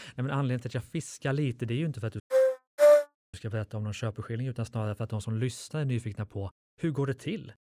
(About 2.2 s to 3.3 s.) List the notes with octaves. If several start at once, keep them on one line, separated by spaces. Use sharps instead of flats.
C5
D5